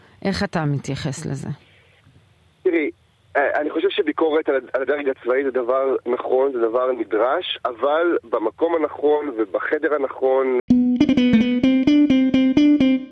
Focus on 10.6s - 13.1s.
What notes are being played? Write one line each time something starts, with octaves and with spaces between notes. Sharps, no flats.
B3
D4
C4
B3
A3
B3
C4
D4
C4
C4
D4
C4